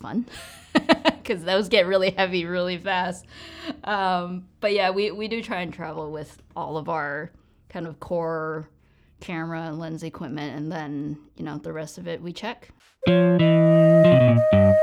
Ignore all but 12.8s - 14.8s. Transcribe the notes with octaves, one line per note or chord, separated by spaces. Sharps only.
C5
F3 C#5
E3 D#5
F3
C3
B2
A#2
D#5
G2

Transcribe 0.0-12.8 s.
fun. because those get really heavy really fast. Um, but yeah, we, we do try and travel with all of our kind of core camera and lens equipment and then you know the rest of it we check.